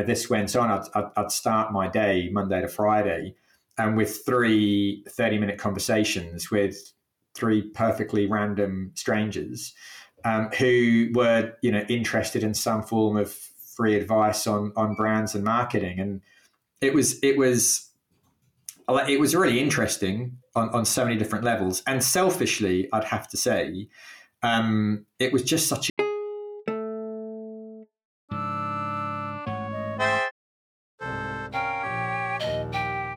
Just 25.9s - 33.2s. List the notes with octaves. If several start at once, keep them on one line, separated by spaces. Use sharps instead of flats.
G#4
A3
G#2 C#3 F3 D4 E6
A1 G#2 A3 C#5 F#5
D#5
G#4 C5 E5 G5 A6
C2 G#2 A4 C5
C#4 A#4 F5 G5
A#1 G4 C#5
A#1 D#2 D#5
G4 G5